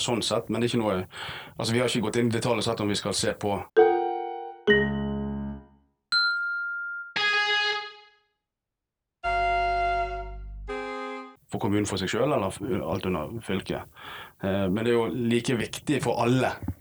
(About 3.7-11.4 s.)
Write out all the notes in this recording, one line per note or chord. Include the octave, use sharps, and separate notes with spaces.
F4 A4 A#4 F#5 G5
C#2 G#3 G#4 A#6 F#7
F6
G#4 G#5
G1 F#3 F5
C4 G#4